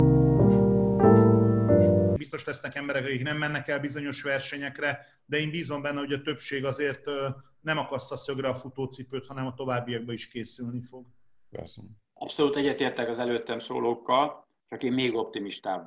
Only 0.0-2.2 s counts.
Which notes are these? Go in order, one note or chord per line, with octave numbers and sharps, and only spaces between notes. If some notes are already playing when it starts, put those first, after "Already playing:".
Already playing: C2 C3 D#3 A#3 A#4
A#2 G3 A#3
G4
A2 G3 A#3 A4
G2 F3 A#3 D4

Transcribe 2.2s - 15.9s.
biztos lesznek emberek, akik nem mennek el bizonyos versenyekre, de én bízom benne, hogy a többség azért nem akassza szögre a futócipőt, hanem a továbbiakban is készülni fog. Persze. Abszolút egyetértek az előttem szólókkal, csak én még optimistább